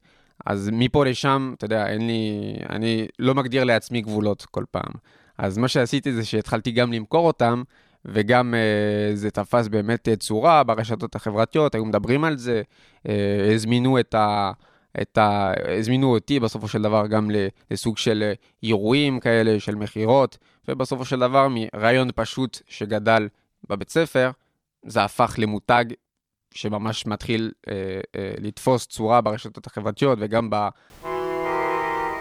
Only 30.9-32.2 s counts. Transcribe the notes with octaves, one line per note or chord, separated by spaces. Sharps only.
E3 F#4 C6
G4 A#4 D#5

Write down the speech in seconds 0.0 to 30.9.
אז מפה לשם, אתה יודע, אין לי, אני לא מגדיר לעצמי גבולות כל פעם. אז מה שעשיתי זה שהתחלתי גם למכור אותם, וגם uh, זה תפס באמת uh, צורה ברשתות החברתיות, היו מדברים על זה, uh, הזמינו את ה... את ה... הזמינו אותי בסופו של דבר גם לסוג של אה, אירועים כאלה, של מכירות, ובסופו של דבר מרעיון פשוט שגדל בבית ספר, זה הפך למותג שממש מתחיל אה, אה, לתפוס צורה ברשתות החברתיות וגם ב,